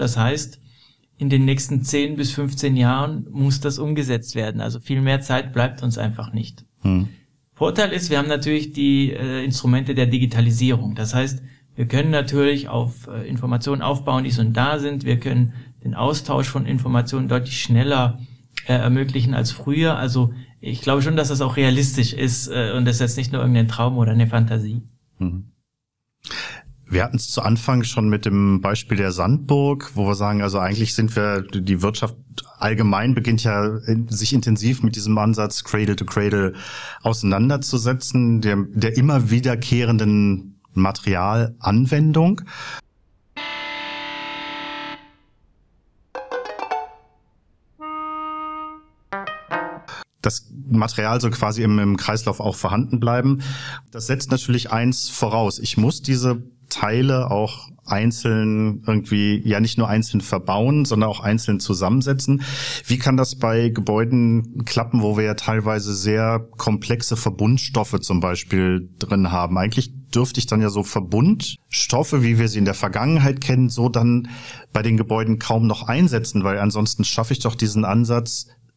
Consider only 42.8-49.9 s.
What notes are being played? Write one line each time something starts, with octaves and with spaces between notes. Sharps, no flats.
D4 E4
C5 G#5
G3 B4 C5
G#4 D#5
G4 A5
A4 F#5 A5
D#4
G3
D#5
E3 F3 D#4